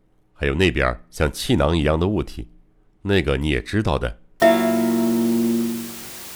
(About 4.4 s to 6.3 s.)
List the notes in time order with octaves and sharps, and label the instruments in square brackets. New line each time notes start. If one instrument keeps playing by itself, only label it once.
[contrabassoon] A#2 [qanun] F#3 E4 F5 [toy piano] E5